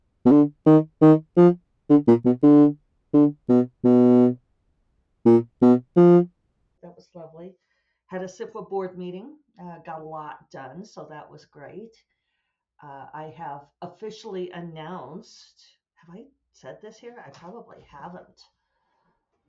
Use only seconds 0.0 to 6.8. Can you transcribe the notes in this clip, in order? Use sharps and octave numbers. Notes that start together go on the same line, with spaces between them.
B2
D3
D#3
D#3
F3
D3
A#2
B2
D3
D3
B2
B2
A#2
B2
F3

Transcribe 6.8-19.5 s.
That was lovely. Had a SFWA board meeting. Uh, got a lot done, so that was great. Uh, I have officially announced. Have I said this here? I probably haven't.